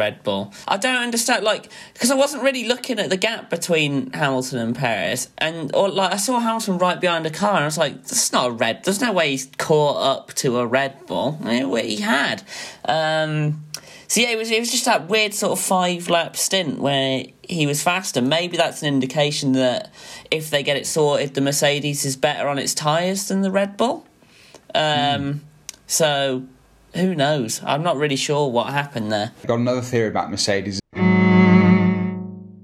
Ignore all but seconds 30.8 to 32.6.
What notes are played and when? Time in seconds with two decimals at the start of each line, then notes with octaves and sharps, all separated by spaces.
30.95 G#2 F#3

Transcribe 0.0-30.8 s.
Red Bull. I don't understand, like, because I wasn't really looking at the gap between Hamilton and Perez, and or like I saw Hamilton right behind a car, and I was like, "That's not a red. There's no way he's caught up to a Red Bull." I mean, he had. Um, so yeah, it was it was just that weird sort of five lap stint where he was faster. Maybe that's an indication that if they get it sorted, the Mercedes is better on its tyres than the Red Bull. Um, So who knows? I'm not really sure what happened there. Got another theory about Mercedes